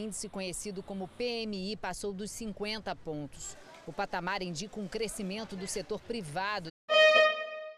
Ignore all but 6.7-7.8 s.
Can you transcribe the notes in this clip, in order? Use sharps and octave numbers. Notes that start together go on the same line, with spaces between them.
D#5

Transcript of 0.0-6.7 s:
índice conhecido como PMI passou dos 50 pontos. O patamar indica um crescimento do setor privado